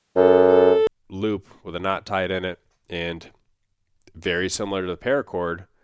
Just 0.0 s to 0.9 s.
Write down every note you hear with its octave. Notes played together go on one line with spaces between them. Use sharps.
F#2 A4
A4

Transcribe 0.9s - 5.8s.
loop with a knot tied in it, and very similar to the paracord